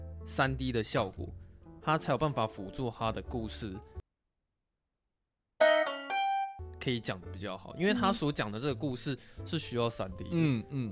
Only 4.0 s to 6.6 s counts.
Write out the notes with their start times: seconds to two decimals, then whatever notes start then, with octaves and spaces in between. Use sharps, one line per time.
5.60 D#4 D#5 E5 F#5
5.86 C#4
6.10 G5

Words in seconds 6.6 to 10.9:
可以讲的比较好，因为他所讲的这个故事是需要三 D 的。嗯嗯。